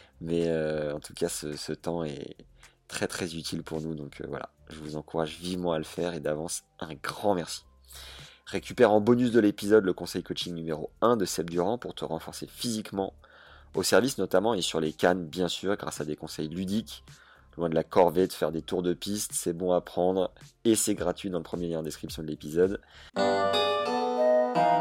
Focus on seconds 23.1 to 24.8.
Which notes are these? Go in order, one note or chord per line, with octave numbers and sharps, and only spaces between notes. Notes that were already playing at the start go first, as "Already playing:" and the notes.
G2 B3 D4
D5
G#4 D6 D#6
B3 A4
D#5
E3 D#4 F5